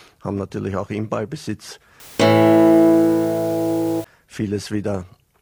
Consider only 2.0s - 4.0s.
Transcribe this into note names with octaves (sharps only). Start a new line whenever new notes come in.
A2 E3